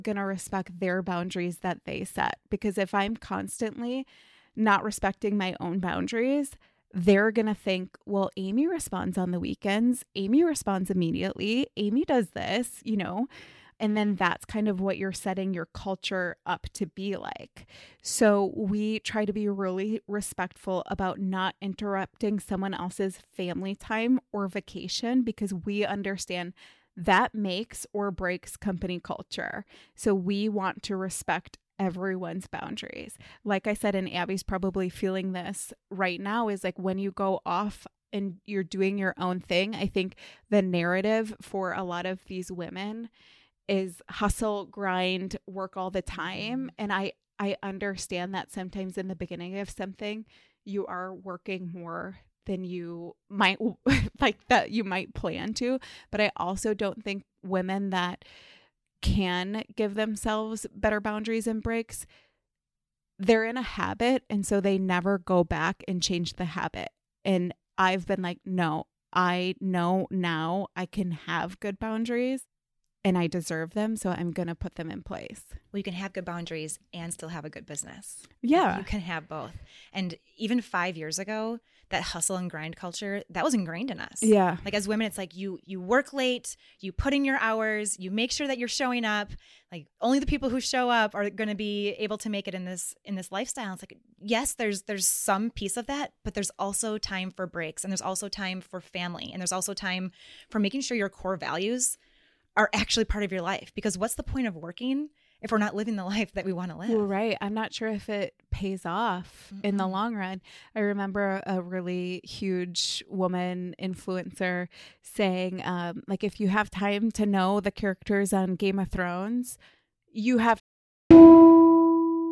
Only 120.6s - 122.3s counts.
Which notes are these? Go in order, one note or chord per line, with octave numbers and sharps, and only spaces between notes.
E4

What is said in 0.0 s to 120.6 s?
going to respect their boundaries that they set. Because if I'm constantly not respecting my own boundaries, they're going to think, well, Amy responds on the weekends. Amy responds immediately. Amy does this, you know? And then that's kind of what you're setting your culture up to be like. So we try to be really respectful about not interrupting someone else's family time or vacation because we understand that makes or breaks company culture. So we want to respect everyone's boundaries. Like I said, and Abby's probably feeling this right now is like when you go off and you're doing your own thing, I think the narrative for a lot of these women is hustle, grind, work all the time. Mm-hmm. And I I understand that sometimes in the beginning of something, you are working more than you might like that you might plan to. But I also don't think women that can give themselves better boundaries and breaks, they're in a habit. And so they never go back and change the habit. And I've been like, no, I know now I can have good boundaries and I deserve them, so I'm going to put them in place. Well, you can have good boundaries and still have a good business. Yeah. You can have both. And even 5 years ago, that hustle and grind culture, that was ingrained in us. Yeah. Like as women, it's like you you work late, you put in your hours, you make sure that you're showing up. Like only the people who show up are going to be able to make it in this in this lifestyle. It's like yes, there's there's some piece of that, but there's also time for breaks and there's also time for family and there's also time for making sure your core values are actually part of your life. Because what's the point of working if we're not living the life that we want to live? Well, right. I'm not sure if it pays off mm-hmm. in the long run. I remember a really huge woman influencer saying, um, like, if you have time to know the characters on Game of Thrones, you have